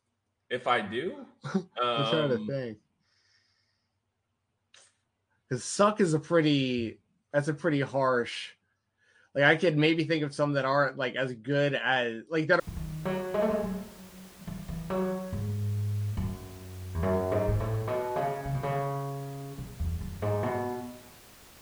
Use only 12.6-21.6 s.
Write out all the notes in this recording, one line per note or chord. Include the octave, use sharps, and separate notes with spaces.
E3
D#3
F#3
G#3
A3
G#3
F#3
E3
E3
F#3
G#2
F#2
E2
F#2
G#2
G#2
A2
B2
C#3
C#3
B2
C#3
B2
E2
F#2
G#2
B2